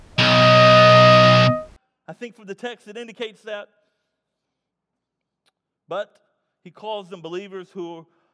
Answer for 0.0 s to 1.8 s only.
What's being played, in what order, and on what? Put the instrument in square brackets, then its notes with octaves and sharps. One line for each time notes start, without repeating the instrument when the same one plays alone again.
[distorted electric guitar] B1 [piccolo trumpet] D#5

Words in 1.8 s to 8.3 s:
I think from the text it indicates that. But he calls them believers who,